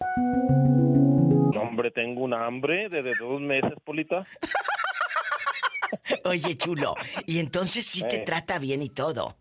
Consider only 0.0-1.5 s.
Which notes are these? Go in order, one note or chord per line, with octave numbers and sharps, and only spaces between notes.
F#5
B3
C4
C#3
B3
E4
C#4
E3
G#4